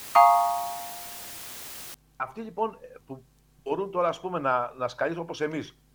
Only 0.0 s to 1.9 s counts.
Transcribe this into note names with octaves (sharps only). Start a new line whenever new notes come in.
F5 G#5 A#5 C#6 D#6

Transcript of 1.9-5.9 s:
αυτοί λοιπόν που μπορούν τώρα ας πούμε, να, να σκαλίσουν όπως εμείς,